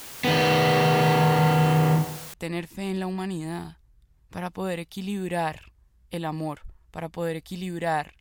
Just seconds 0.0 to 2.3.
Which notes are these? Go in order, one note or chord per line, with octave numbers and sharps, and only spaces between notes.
D#3 B3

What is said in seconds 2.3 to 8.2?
tener fe en la humanidad, para poder equilibrar el amor, para poder equilibrar